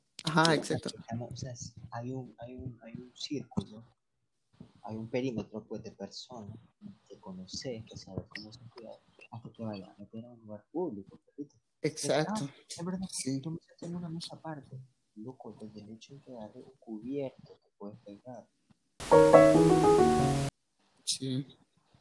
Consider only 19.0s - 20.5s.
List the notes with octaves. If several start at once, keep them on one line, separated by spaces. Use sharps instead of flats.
D#3 A#4 C#5
D#3 C#5 E5
E3 G#4
F#4
E3
G#4
D#2 F#4
C#3